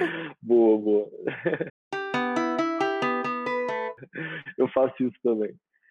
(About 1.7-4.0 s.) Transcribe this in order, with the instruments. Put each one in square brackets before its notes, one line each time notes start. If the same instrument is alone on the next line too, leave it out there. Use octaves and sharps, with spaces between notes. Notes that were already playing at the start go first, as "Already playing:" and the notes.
[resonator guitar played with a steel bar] G4
B3
E4
E4
G4
B3
B3
B4
A3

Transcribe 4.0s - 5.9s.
Eu faço isso também.